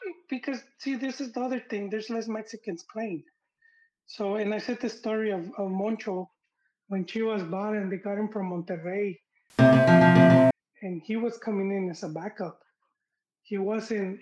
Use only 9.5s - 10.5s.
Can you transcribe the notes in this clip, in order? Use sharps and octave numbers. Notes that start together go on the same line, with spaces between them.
C3
C3
F3
F3
C3
C3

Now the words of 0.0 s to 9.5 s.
because see, this is the other thing. There's less Mexicans playing. So, and I said the story of, of Moncho when she was bought and They got him from Monterrey,